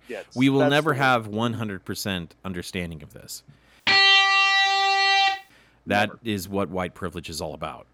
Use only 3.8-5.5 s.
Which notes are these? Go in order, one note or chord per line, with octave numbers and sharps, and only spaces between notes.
G4